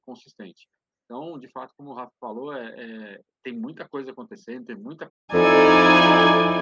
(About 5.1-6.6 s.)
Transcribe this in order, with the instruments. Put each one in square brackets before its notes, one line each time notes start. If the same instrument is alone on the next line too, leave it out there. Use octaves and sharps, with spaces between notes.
[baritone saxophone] F2 [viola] D#4 G#5 [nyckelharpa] E4 D5 [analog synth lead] A4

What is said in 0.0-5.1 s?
consistente. Então, de fato, como o Rafa falou, é, é tem muita coisa acontecendo, tem muita